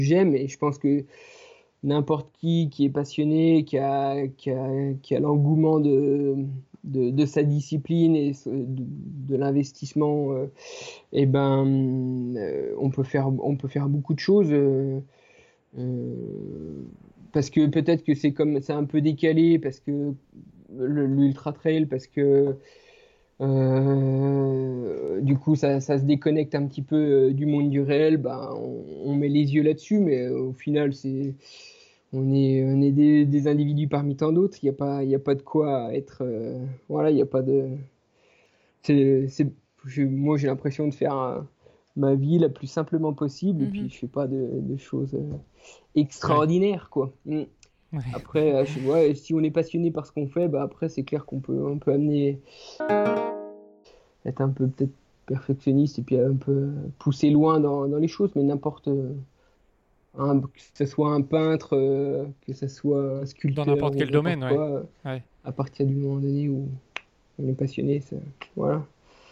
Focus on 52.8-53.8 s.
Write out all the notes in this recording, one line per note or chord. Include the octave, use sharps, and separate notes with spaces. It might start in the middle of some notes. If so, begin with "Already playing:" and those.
Already playing: B3 D#4 F#4
G#3 G#4
A#3 A#4
A#3 A#4